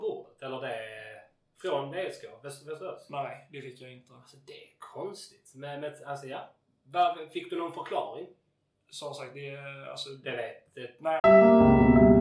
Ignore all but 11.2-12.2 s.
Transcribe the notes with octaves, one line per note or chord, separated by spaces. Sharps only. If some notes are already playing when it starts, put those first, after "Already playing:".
G3 E5
A#3
C#2
B2
G3 E5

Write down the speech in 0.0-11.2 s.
bordet? Eller det från ESK? Västerås? Nej, det fick jag inte. Alltså, det är konstigt. Men, men alltså, ja. Fick du någon förklaring? Som sagt, det... Alltså, det vet det, Nej,